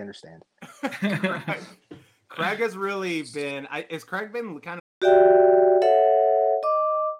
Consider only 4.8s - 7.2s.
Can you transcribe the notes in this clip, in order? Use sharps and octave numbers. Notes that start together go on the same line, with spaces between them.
F#4 G4 D5 E5 G5
A4 C#5 E5 F#5
D#5 D6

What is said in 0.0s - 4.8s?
understand. Craig, Craig has really been. I, has Craig been kind